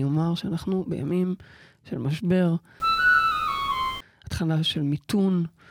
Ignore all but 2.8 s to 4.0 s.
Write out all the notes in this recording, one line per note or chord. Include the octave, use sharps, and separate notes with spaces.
E6
F#6
E6
D#6
C#6
C6